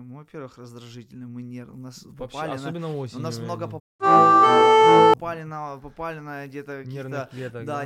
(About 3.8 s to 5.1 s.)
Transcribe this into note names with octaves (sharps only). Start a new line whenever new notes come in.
A2 E3 G4
B2 A4
A2 E3